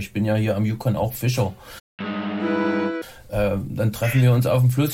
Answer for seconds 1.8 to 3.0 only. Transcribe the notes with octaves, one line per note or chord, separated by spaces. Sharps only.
G2 G#3
E4 B4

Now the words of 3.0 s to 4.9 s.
Äh, dann treffen wir uns auf dem Fluss.